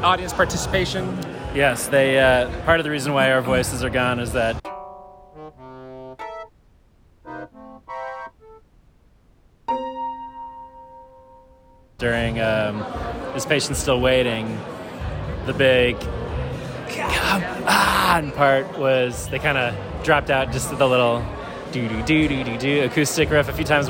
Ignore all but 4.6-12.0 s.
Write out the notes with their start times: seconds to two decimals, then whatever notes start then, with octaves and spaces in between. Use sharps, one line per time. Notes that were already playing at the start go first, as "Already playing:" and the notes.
4.65 F#3 G3
5.33 D#3
5.55 C3
6.19 A4 A#4 E5
7.26 C3 A#3 D#4 F4 B4 C5
7.53 A3 C4
7.88 C5 E5 G5 A#5 B5 C#6
8.41 A4
9.68 C4 A#5